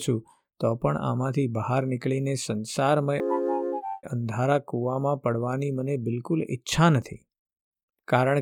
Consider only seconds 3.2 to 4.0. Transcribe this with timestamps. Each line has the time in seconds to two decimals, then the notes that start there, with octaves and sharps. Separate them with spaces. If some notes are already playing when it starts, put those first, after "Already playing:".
Already playing: C#4 F4 G#4 C5
3.28 A5 B5
3.46 G#5 A#5
3.74 G#5
3.82 G5 A5